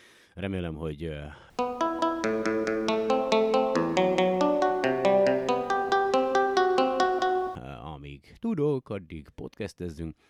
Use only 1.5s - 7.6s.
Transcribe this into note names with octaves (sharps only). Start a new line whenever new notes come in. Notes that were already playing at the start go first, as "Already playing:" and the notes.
B3
E4
E4
A2
A2
A2
A3
C4
A3
C4
E2
F#3
F#3
D4
F#4
C3
G3
C3
B3
G4
G4
C4
G4
F#4
C4
F#4
F#4